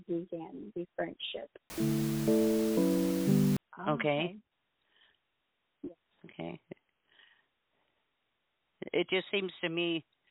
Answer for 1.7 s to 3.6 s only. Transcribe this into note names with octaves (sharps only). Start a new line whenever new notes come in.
D3 A3 E4
A3 E4 A4 D5
F#3 C#4 E4 B4
D3 G3 B3